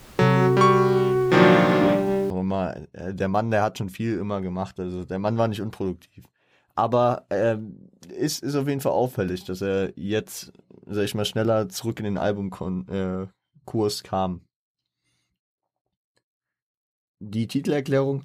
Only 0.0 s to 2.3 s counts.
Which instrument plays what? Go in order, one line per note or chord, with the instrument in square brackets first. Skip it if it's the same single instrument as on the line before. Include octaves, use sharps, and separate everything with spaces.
[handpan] C3 A4 [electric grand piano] F#3 [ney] F#4
[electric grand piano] G3 C#6
[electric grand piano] A#2 D#3 F3 [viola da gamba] F#3 D4 F4
[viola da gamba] G3 [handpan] D4 G4